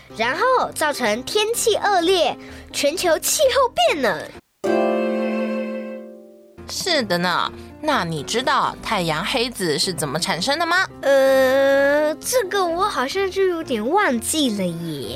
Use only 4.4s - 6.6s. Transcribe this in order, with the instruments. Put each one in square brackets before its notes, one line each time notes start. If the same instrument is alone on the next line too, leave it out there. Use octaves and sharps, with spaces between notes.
[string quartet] A3 C5 [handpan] E4 F4 G4 [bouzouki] D5 G5